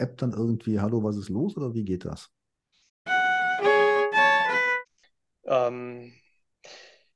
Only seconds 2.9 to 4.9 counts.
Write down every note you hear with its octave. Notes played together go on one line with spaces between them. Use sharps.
F#5
G#4 C#5
C#5 A5
B4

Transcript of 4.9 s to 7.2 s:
Ähm,